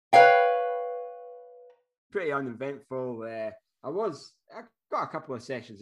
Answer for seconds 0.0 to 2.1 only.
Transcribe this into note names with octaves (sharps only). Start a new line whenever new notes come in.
B4 C#5 F5 G5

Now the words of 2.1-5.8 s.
pretty uneventful. Uh, I was I got a couple of sessions